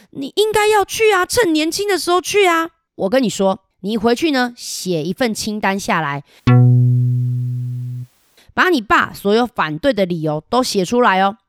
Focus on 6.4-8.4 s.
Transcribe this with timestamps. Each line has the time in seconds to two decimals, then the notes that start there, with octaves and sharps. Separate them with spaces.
6.47 B2